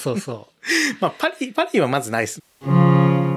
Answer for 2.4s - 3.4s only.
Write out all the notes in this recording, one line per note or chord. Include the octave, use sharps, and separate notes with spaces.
C#3 F3